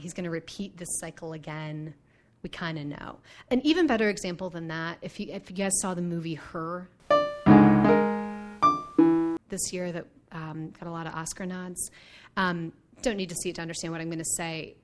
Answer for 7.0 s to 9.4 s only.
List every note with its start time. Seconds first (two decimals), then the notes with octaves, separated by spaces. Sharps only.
7.11 D5
7.46 C#2 G#2 D3 G#3
7.84 G#3 A#4
8.63 D6
8.98 E3